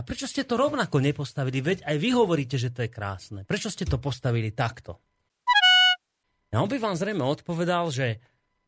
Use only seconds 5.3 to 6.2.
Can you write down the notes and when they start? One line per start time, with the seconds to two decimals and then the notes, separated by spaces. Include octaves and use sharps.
5.47 B5
5.54 G#5
5.61 F#5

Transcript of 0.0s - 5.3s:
A prečo ste to rovnako nepostavili? Veď aj vy hovoríte, že to je krásne. Prečo ste to postavili takto?